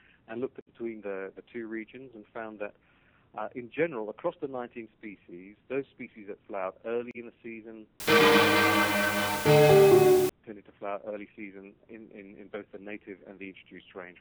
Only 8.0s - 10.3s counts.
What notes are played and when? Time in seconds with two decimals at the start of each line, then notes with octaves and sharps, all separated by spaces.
8.07 G2 A#4
8.20 F#2
8.32 G2
9.45 D3 A4
9.69 G4
9.91 F#4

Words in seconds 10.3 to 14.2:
tended to flower early season in, in, in both the native and the introduced range,